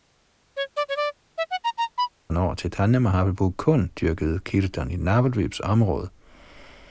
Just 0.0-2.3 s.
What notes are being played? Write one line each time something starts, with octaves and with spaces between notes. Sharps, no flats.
C#5
D5
C#5
D5
E5
F#5
A#5
A#5
B5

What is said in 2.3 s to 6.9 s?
når Chaitanya Mahaprabhu kun dyrkede kirtan i Navadvips område.